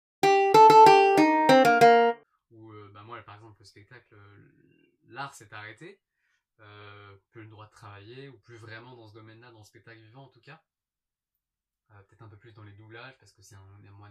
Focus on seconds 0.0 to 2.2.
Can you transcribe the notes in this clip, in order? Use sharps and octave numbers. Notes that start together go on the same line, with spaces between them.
G4
A4
A4
G4
D#4
C4
A#3
A#3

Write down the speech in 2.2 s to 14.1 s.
où euh, bah moi, par exemple, le spectacle, euh, l'art s'est arrêté. Euh, plus le droit de travailler, ou plus vraiment dans ce domaine-là, dans le spectacle vivant en tout cas. Euh, peut-être un peu plus dans les doublages, parce que c'est un, y a moins